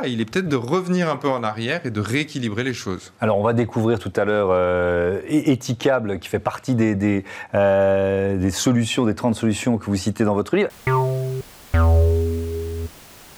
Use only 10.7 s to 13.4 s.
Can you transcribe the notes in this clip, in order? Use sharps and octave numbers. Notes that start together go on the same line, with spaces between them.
C3
E2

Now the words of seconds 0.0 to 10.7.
Il est peut-être de revenir un peu en arrière et de rééquilibrer les choses. Alors, on va découvrir tout à l'heure euh, E- Ethicable, qui fait partie des, des, euh, solutions, des 30 solutions que vous citez dans votre livre.